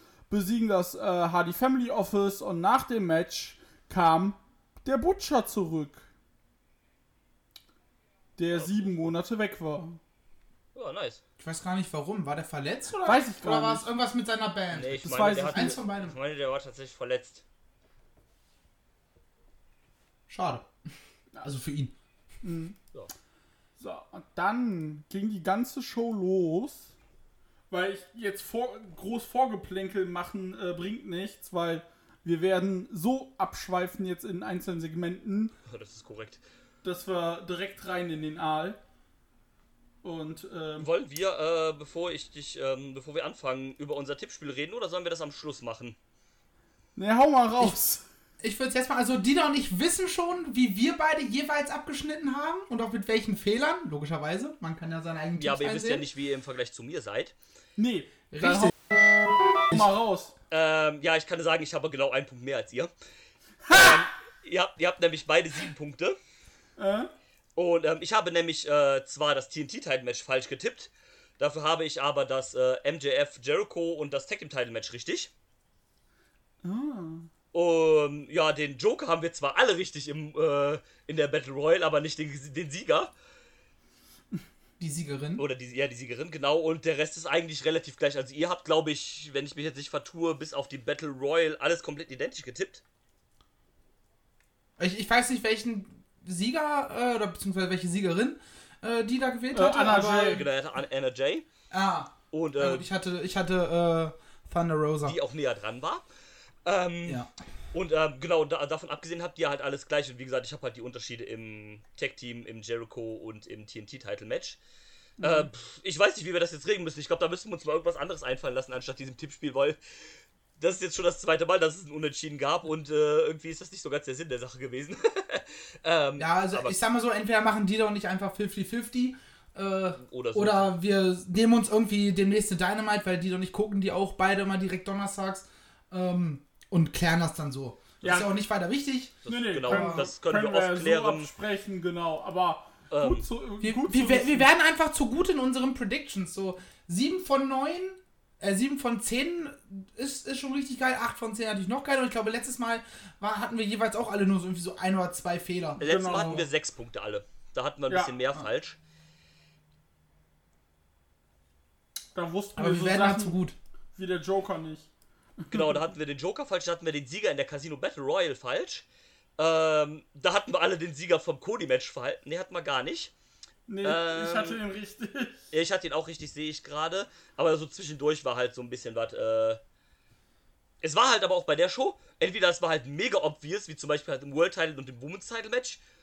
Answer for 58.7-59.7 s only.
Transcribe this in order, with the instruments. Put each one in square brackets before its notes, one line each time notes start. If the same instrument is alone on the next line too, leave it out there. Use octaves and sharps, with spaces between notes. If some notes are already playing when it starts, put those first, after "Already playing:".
[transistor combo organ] G#3 E5 [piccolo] B6
[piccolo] B5
[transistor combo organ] F#4 G4
[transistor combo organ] E5 [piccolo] D6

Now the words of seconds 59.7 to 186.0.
hau mal raus. Ähm, ja, ich kann sagen, ich habe genau einen Punkt mehr als ihr. ähm, ihr, habt, ihr habt nämlich beide sieben Punkte. Äh? Und ähm, ich habe nämlich äh, zwar das TNT-Title-Match falsch getippt, dafür habe ich aber das äh, MJF Jericho und das Tag Team-Title-Match richtig. Und ja, den Joker haben wir zwar alle richtig im, äh, in der Battle Royale, aber nicht den, den Sieger. Die Siegerin. Oder die, ja, die Siegerin, genau. Und der Rest ist eigentlich relativ gleich. Also ihr habt, glaube ich, wenn ich mich jetzt nicht vertue, bis auf die Battle Royale alles komplett identisch getippt. Ich, ich weiß nicht, welchen Sieger äh, oder beziehungsweise welche Siegerin äh, die da gewählt Äh, hatte. Anna aber, Jay. Genau, er Anna Jay. Ah, Und äh, äh, ich hatte, ich hatte äh, Thunder Rosa. die auch näher dran war. Ähm, Ja. Und ähm, genau, da, davon abgesehen habt ihr halt alles gleich. Und wie gesagt, ich habe halt die Unterschiede im Tag-Team, im Jericho und im TNT-Title-Match. Äh, pff, ich weiß nicht, wie wir das jetzt regeln müssen. Ich glaube, da müssen wir uns mal irgendwas anderes einfallen lassen, anstatt diesem Tippspiel, weil das ist jetzt schon das zweite Mal, dass es ein Unentschieden gab und äh, irgendwie ist das nicht so ganz der Sinn der Sache gewesen. ähm, Ja, also aber- ich sag mal so, entweder machen die doch nicht einfach 50-50 äh, Oder so. oder wir nehmen uns irgendwie demnächst eine Dynamite, weil die doch nicht gucken, die auch beide mal direkt donnerstags ähm, und klären das dann so. Das Ja. ist ja auch nicht weiter wichtig. das, Nee, nee, genau, können, das können, wir ja aufklären. so absprechen, genau. Aber Ähm, gut zu, Wir, gut wir, zu wir, wir werden einfach zu gut in unseren Predictions. So 7 von 9, äh, 7 von 10 ist, ist schon richtig geil. 8 von 10 hatte ich noch geil. Und ich glaube, letztes Mal war, hatten wir jeweils auch alle nur so irgendwie so ein oder zwei Fehler. Letztes genau. Mal hatten wir sechs Punkte alle. Da hatten wir ein Ja. bisschen mehr falsch. Da wussten Aber wir wir so werden halt Sachen zu gut. wie der Joker nicht. Genau, da hatten wir den Joker falsch, da hatten wir den Sieger in der Casino Battle Royale falsch. Ähm, da hatten wir alle den Sieger vom Cody-Match verhalten. Nee, hatten wir gar nicht. Nee, Ähm, ich hatte ihn richtig. Ich hatte ihn auch richtig, sehe ich gerade. Aber so zwischendurch war halt so ein bisschen was. Äh es war halt aber auch bei der Show, entweder es war halt mega obvious, wie zum Beispiel halt im World Title und im Women's Title Match,